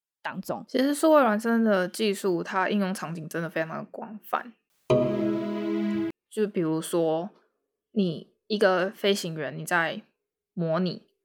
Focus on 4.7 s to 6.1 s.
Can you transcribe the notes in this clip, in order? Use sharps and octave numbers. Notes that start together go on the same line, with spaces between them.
B2 G#3 E4